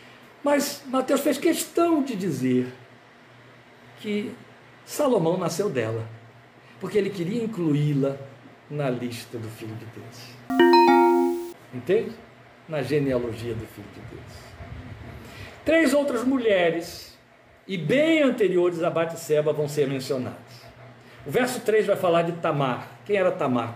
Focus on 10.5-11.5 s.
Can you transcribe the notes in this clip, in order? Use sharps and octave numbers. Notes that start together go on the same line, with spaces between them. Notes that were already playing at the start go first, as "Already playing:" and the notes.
Already playing: C4
F4
A#5
C4 G#5